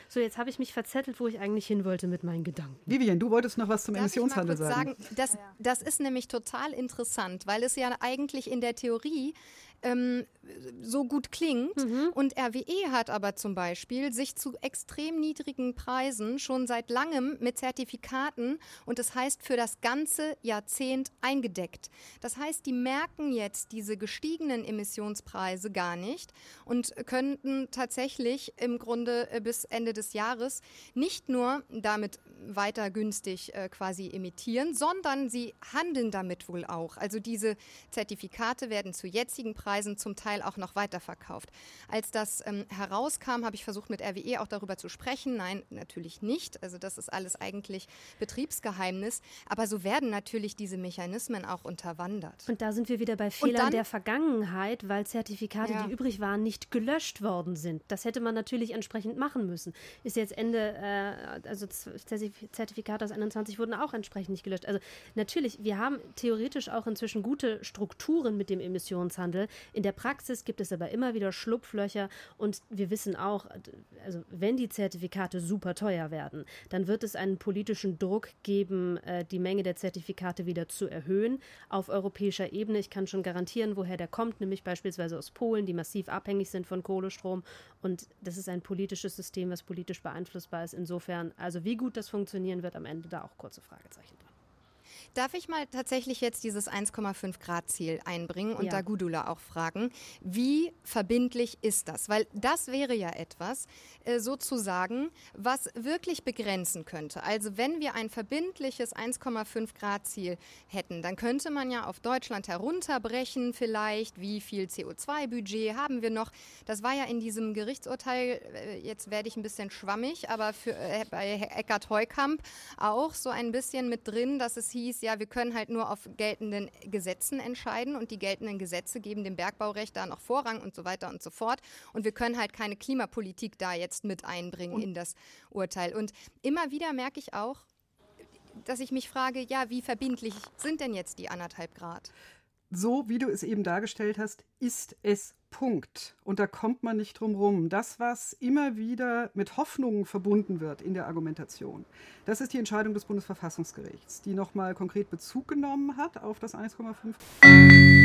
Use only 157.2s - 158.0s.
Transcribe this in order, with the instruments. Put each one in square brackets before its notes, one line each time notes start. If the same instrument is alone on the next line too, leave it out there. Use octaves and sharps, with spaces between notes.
[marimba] F#2 C#3 F#3 C#4 [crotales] B6
[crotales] B6